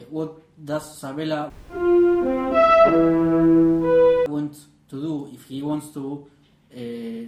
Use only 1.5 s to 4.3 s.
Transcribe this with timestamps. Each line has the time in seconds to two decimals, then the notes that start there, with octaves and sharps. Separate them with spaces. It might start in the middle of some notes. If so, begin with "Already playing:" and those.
1.72 F4
2.24 C4
2.54 E5
2.90 E3
3.83 B4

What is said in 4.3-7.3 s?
want to do if he wants to uh,